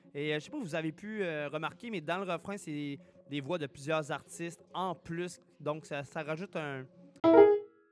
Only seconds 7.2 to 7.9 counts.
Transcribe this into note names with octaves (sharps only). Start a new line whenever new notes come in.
E4
A#4
G#4